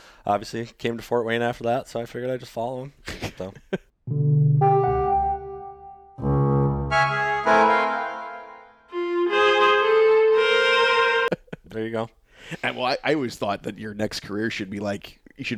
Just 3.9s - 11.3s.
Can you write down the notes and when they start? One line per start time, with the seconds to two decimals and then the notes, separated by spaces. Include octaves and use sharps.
4.07 B2 D3
4.61 G4
4.84 C#2 F#5
6.20 C#2
6.91 E5 G#5 C#6 F6
7.10 G#4
7.46 A3 C4 E4 A#4 B4 G#5
7.68 F5 G5
8.91 F4
9.29 G#4 C5
9.81 A4
10.35 A#4 C5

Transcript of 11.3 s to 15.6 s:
there you go. And well, I, I always thought that your next career should be like you should